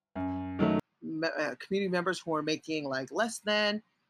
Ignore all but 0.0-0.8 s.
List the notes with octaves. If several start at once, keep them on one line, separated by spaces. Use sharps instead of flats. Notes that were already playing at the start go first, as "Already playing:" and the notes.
F#2
D#3 F#3 A3